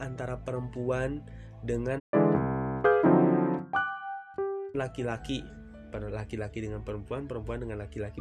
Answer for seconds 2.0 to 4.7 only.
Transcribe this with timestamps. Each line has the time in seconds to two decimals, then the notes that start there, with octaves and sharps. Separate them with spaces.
2.13 D3 E3 G#3 E4 D5
2.34 C2
2.84 G#4 B4 F5 D6 F6 G6
3.03 D3 F3 F#3 C4 D#4 E4
3.73 G5 D6 F#6
4.38 G4